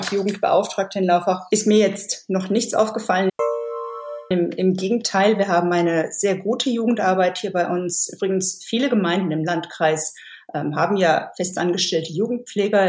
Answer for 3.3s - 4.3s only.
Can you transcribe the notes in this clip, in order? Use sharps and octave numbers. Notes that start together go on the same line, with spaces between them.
A#4 D5 C6 C#6 E6